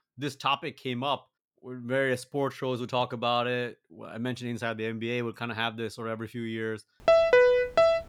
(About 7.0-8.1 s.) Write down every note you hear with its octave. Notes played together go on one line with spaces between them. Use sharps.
E5
B4
E5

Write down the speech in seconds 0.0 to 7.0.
this topic came up, various sports shows would talk about it. I mentioned inside the NBA would kind of have this sort of every few years,